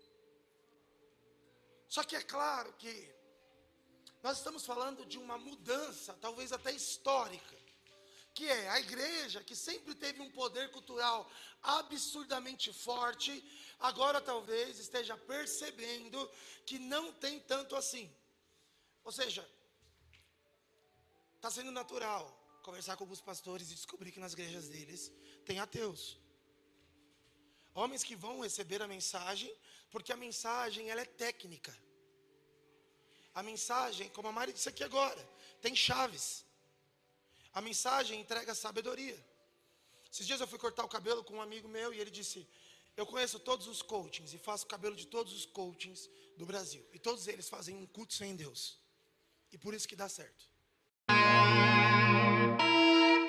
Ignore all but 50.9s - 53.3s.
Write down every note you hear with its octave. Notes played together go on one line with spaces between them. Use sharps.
A#2 G#3
E4 A#4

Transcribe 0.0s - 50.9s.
Só que é claro que nós estamos falando de uma mudança, talvez até histórica que é a igreja, que sempre teve um poder cultural absurdamente forte, agora talvez esteja percebendo que não tem tanto assim. Ou seja, está sendo natural conversar com alguns pastores e descobrir que nas igrejas deles tem ateus. Homens que vão receber a mensagem, porque a mensagem ela é técnica. A mensagem, como a Mari disse aqui agora, tem chaves. A mensagem entrega sabedoria. Esses dias eu fui cortar o cabelo com um amigo meu e ele disse: Eu conheço todos os coachings e faço o cabelo de todos os coachings do Brasil. E todos eles fazem um culto sem Deus. E por isso que dá certo.